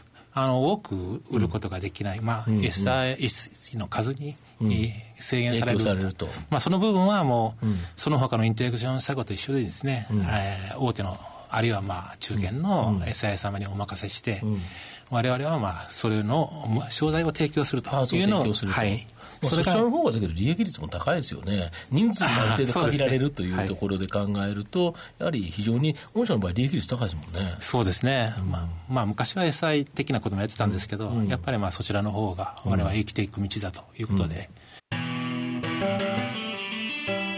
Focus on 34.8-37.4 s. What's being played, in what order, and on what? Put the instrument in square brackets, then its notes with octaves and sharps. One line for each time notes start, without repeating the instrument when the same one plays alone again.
[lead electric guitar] B2 [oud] E3
[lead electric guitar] B2 [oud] E3
[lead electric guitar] A2 [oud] G3
[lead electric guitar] A2 [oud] G3
[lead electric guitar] B2 [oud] B3
[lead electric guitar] A3
G3
A3
D4
[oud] G3 [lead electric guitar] E4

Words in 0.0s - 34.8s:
あの、多く売ることができない、まあ、うん、SIS の数に、制限される。されると。まあ、その部分はもう、その他のインテグレーション作業と一緒でですね、えー、大手の、あるいはまあ、中堅の SI 様にお任せして、我々はまあ、それの商材を提供するというのを、はい。それからの方がだけど利益率も高いですよね。人数がある程度 限られるというところで考えると、やはり非常に、御社の場合利益率高いですもんね。そうですね。まあ、まあ、昔は SI 的なこともやってたんですけど、やっぱりまあそちらの方が我々は生きていく道だということで、